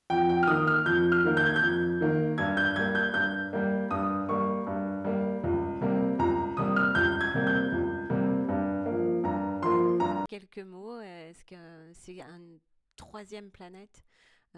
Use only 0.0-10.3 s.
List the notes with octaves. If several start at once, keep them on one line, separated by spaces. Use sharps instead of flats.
F2 G5
G5
F6
D#3 A#3 D#6
F6
F2 G6
F6
D#3 A#3
G6
G#6
G6
F2
D#3 A#3
G2 G#6
G6
G3 A#3 G#6
G6
G2 G6
G3 A#3
G2 D#6
G3 A#3 C#6
G2
G3 A#3
C#2
C3 G3 A#3
C#2 A#5
C3 G3 A#3 D#6
F6
C#2 G6
G#6
C3 G3 A#3
G6
C#2
C3 G3 A#3
G2
F3 A#3
G2 A#5
F3 A#3 C6
G2 A#5